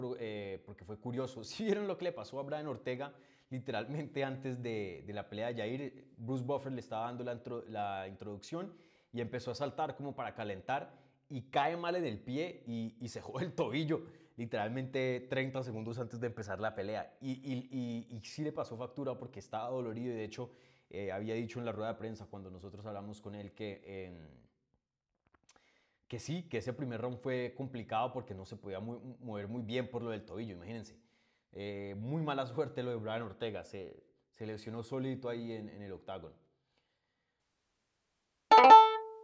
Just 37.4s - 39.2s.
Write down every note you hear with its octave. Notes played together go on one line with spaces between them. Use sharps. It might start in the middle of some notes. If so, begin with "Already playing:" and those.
A4
B3
C4
A4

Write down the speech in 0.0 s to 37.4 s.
eh, porque fue curioso. Si vieron lo que le pasó a Brian Ortega, literalmente antes de, la pelea de Jair, Bruce Buffer le estaba dando la, introducción y empezó a saltar como para calentar y cae mal en el pie y, se jode el tobillo, literalmente 30 segundos antes de empezar la pelea. Y, y, sí le pasó factura porque estaba dolorido y de hecho eh, había dicho en la rueda de prensa cuando nosotros hablamos con él que, em, que sí, que ese primer round fue complicado porque no se podía mover muy bien por lo del tobillo, imagínense. Eh, muy mala suerte lo de Brian Ortega, se, lesionó solito ahí en, el octágono.